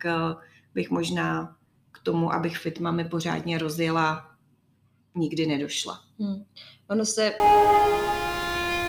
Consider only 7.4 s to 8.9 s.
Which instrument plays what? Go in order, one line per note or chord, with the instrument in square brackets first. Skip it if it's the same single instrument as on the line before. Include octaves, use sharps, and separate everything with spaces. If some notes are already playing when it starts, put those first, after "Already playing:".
Already playing: [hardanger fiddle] D#4 [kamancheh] G#4
[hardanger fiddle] F4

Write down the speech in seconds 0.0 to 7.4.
uh, bych možná k tomu, abych fitmami pořádně rozjela, nikdy nedošla. Hmm. Ono se